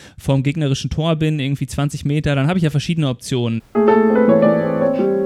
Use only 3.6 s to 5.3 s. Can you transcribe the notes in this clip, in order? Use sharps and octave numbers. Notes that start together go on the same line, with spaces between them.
A3 G#4
A4
A3
C4
B4
E3 C#5
E3 D5
C4
C4 C#5
G3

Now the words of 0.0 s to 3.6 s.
vorm gegnerischen Tor bin, irgendwie 20 Meter, dann habe ich ja verschiedene Optionen.